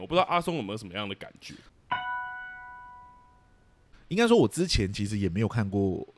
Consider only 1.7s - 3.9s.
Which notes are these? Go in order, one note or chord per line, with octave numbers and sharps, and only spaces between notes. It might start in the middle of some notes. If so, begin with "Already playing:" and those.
F#5 B5